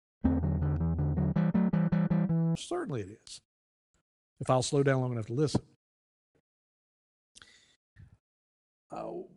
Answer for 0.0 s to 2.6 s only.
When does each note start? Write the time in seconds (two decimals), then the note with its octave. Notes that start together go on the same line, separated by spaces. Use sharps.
0.24 E2 D3 A3 C4
0.43 D3 F#3
0.62 D3
0.80 E3
0.99 D3
1.17 D3 F#3
1.36 E3 G3
1.54 F#3 A3
1.73 E3 G3
1.92 E3 G3
2.10 E3 G3
2.29 E3